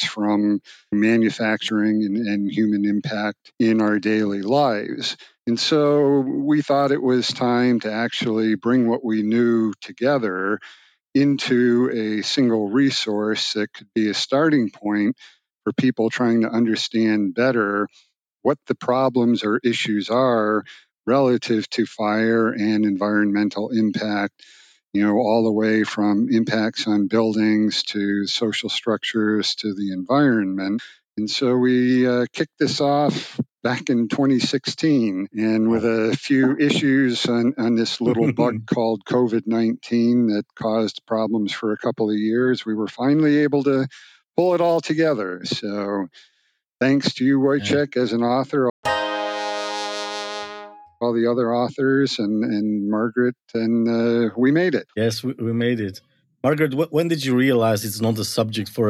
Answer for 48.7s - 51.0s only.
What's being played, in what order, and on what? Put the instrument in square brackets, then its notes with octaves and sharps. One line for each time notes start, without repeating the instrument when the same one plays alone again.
[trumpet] G#3 [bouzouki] D#4 [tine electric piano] C5 E5 A#5 [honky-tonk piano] G#5 A#6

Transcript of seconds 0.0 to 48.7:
from manufacturing and, and, human impact in our daily lives. And so we thought it was time to actually bring what we knew together into a single resource that could be a starting point for people trying to understand better what the problems or issues are relative to fire and environmental impact, you know, all the way from impacts on buildings to social structures to the environment. And so we uh, kicked this off back in 2016 and with a few issues on, on this little bug called COVID 19 that caused problems for a couple of years, we were finally able to pull it all together. So thanks to you, Wojciech, yeah. as an author,